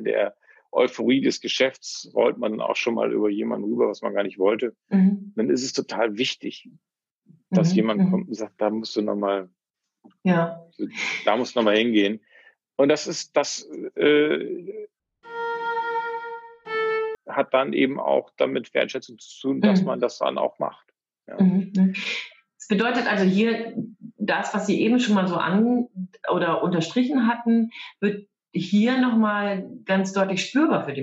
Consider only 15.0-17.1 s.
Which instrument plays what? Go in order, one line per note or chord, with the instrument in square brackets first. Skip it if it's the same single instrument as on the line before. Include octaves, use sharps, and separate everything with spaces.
[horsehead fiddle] A#4
A4